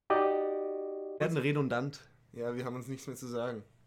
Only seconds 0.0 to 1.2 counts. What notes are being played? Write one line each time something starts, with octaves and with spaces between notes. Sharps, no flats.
D#4 F#4 G4 D5 D#5